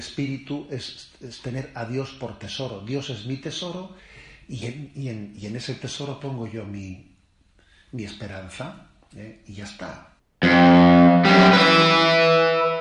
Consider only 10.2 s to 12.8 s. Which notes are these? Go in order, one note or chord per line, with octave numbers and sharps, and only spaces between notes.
F2
F#2 G3
B4 E5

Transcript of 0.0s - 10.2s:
espíritu es, es tener a Dios por tesoro. Dios es mi tesoro y en, ese tesoro pongo yo mi, esperanza ¿eh? y ya está,